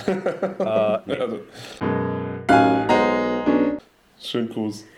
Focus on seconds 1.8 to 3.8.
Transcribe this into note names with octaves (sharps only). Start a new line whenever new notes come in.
F#2 B2 G#3
A1 F#2 D#4 F5 G#5 F#6
B1 G#3 C5 F#5 A#5
B1 C#4 D4